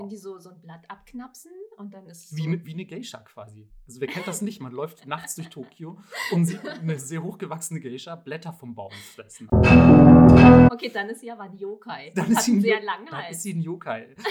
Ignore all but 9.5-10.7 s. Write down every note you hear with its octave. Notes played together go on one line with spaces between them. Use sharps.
E1
E2
D3
E2
E1
B3